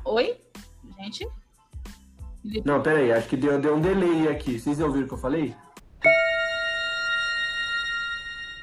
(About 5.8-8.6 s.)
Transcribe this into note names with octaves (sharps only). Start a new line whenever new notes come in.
E5 F6 A#6 C#7